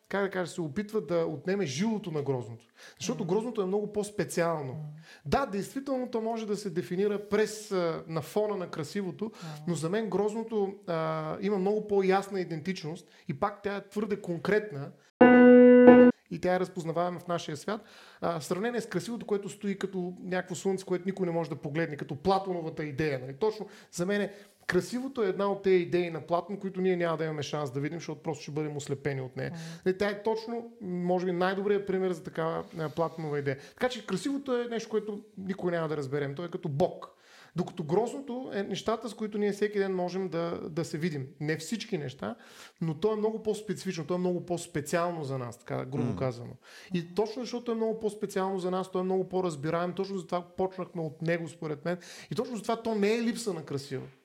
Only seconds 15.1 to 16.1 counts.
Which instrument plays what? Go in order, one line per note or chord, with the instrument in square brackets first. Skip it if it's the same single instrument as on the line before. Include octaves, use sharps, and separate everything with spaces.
[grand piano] B3
B3